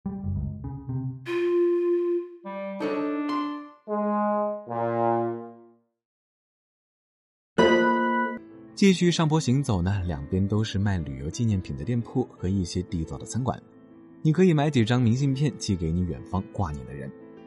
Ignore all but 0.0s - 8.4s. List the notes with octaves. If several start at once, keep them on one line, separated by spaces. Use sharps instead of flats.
G3
F#1
C#2
C#3
C3
F4
G3
D4 D#4 A4 C#5
C6
G#3
A#2
A#3 F4 A4 C5 D#5 B5 F#6